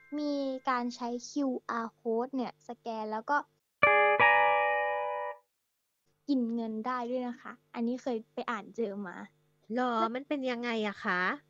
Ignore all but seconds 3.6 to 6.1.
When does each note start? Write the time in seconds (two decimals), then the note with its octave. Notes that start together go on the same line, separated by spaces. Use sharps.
3.83 G#4 D5
4.20 B4 D5 G#5 A#5